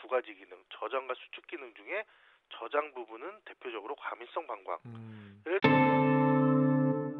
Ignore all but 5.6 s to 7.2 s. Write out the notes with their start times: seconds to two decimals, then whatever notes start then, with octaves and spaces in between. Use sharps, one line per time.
5.64 D3 C4 A4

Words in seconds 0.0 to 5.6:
두 가지 기능, 저장과 수축 기능 중에 저장 부분은 대표적으로 과민성 방광. 음. 예를